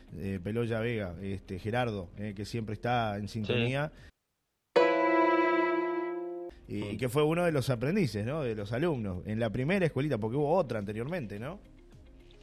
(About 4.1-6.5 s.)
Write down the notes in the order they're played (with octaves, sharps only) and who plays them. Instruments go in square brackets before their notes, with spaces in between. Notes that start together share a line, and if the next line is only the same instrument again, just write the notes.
[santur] F3 [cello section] E4 [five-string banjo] B4 C#5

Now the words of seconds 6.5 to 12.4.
Y, que fue uno de los aprendices, ¿no? De los alumnos. En la primera escuelita, porque hubo otra anteriormente, ¿no?